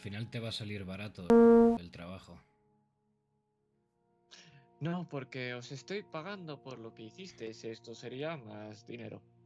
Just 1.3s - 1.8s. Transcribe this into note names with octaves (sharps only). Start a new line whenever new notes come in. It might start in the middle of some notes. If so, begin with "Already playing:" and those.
Already playing: A#3